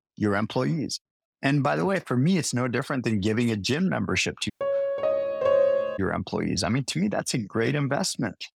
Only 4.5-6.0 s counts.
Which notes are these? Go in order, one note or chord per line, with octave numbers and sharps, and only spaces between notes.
C#5
C#5
D#5
C5
C#5